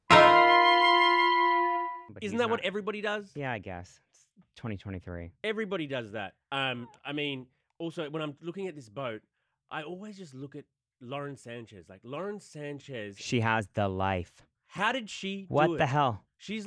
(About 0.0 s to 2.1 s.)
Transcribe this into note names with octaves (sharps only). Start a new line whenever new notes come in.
D#4 F4 A#4 E5 B5 C6